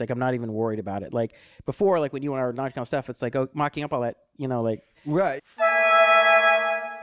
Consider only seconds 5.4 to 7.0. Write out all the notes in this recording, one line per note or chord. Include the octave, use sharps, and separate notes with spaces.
A3 A#3 E5 G#5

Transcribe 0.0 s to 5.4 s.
Like I'm not even worried about it. Like before, like when you and I were knocking on stuff, it's like oh, mocking up all that, you know, like Right.